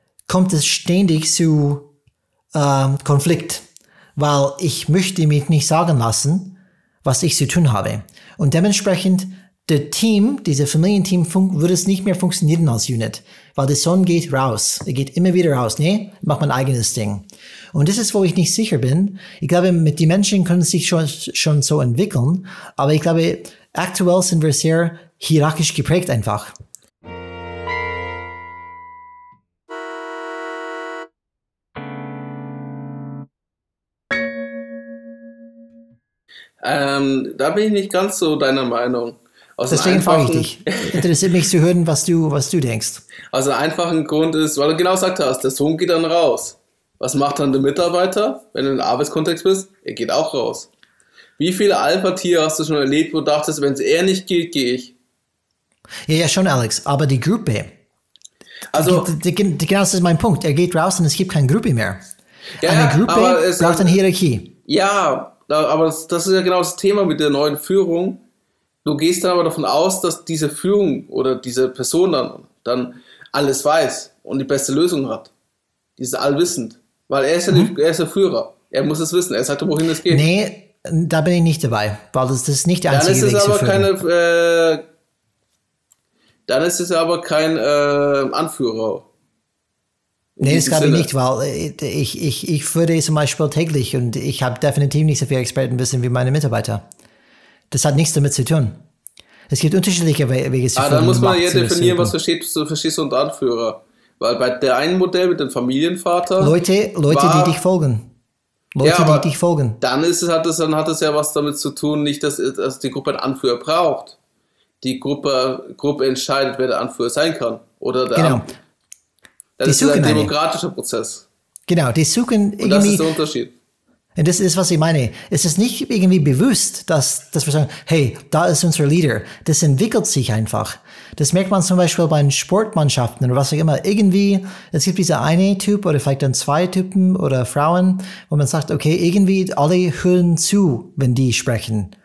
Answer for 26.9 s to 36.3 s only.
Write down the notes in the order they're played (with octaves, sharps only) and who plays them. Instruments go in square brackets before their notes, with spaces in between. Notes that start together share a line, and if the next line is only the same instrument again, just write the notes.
[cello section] F2 A#4
[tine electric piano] B5 B6 C7
[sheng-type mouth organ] E4 F#4 A#4 B5
[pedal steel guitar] C#3 A3 B3 D4
[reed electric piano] A#3 C#5 [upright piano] G#6 A#6 C#7